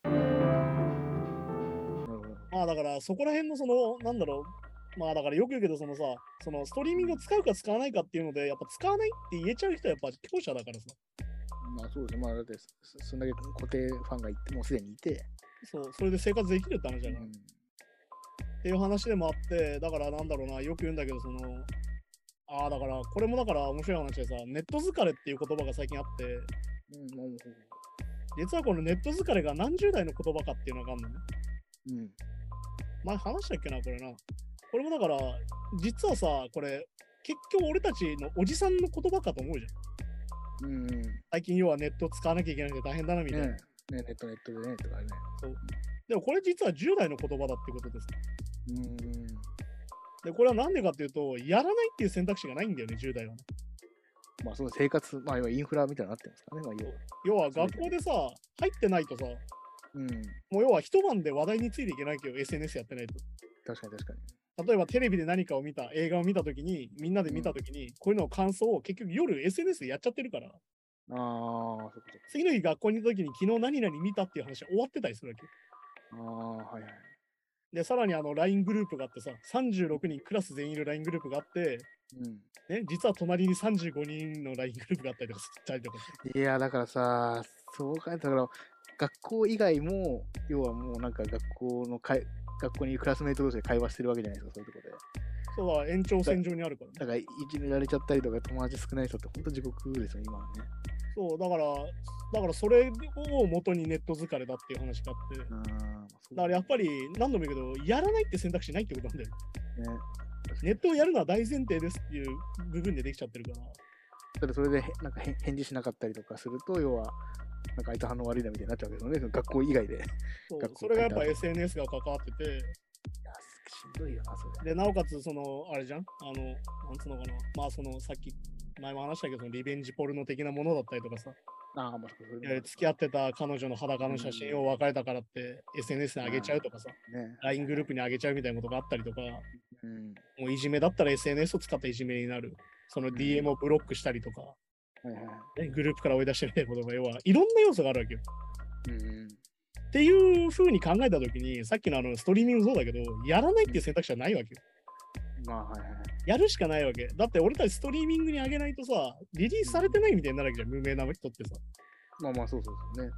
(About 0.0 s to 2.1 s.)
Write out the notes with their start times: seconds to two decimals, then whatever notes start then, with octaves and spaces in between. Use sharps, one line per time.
0.04 E2 D3 F3 D4
0.14 C4
0.23 D4
0.40 D2 C3 F3 E4
0.76 E2 D3 F3
1.12 F2 E3 G4
1.48 E2 C3 E3 A4
1.86 D3 F3